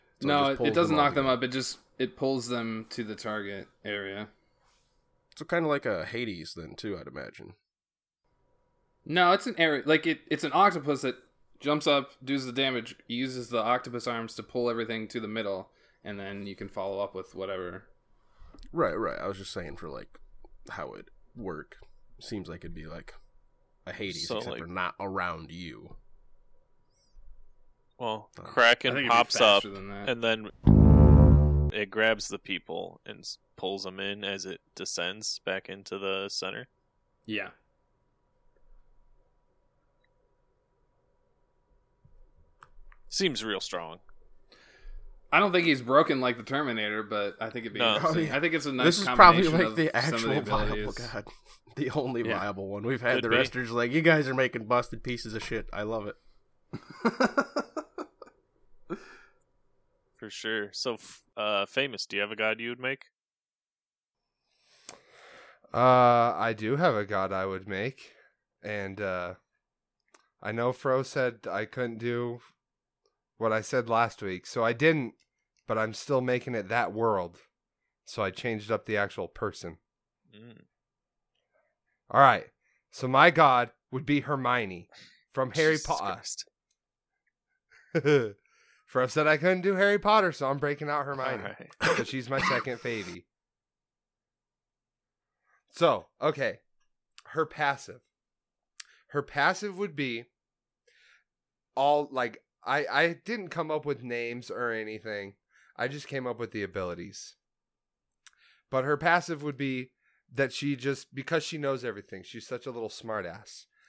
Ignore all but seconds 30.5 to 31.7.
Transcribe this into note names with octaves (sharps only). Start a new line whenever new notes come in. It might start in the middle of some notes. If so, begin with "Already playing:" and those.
G#1 D2